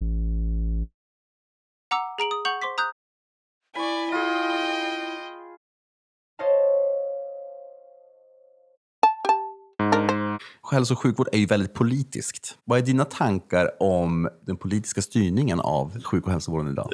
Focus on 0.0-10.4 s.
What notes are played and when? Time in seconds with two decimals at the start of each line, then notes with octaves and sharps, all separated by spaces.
0.01 A1
1.91 F#5 A#5 D6 E6
2.18 G#4 A#5 D7 F#7
2.31 D#6
2.45 F#5 C#6 G6 F7 F#7
2.62 C5 C6 D6 B6
2.78 A#5 D#6 F#6 G6
3.75 E4 D5 G#5 B5 C#6
4.12 F4 G#4 D#5 G5
6.39 C5 C#5 D#5 F5 A5
9.03 A5
9.25 G4 A5
9.79 G#2
9.92 D4 A#4
10.09 C5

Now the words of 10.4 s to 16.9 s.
Hälso och sjukvård är ju väldigt politiskt. Vad är dina tankar om den politiska styrningen av sjuk och hälsovården idag?